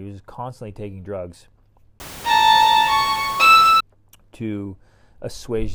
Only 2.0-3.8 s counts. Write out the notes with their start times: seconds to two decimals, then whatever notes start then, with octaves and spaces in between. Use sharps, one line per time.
2.25 A5 A#5
2.88 C#6
3.40 E6